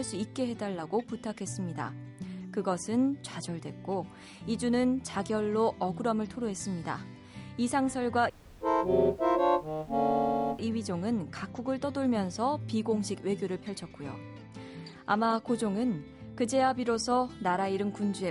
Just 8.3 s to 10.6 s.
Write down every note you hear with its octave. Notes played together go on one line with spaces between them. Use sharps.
E4 A4 A#4 C5
E2 C3 F#3
E4 F4 A#4 C5 E5
D4 F4 C5 C#5
D#3
D3 A#3 C#4